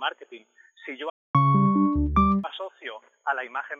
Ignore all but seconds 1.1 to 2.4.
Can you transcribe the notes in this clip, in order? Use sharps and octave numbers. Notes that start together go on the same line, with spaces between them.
C#3 C#6
G3
D4
D2
G3 D6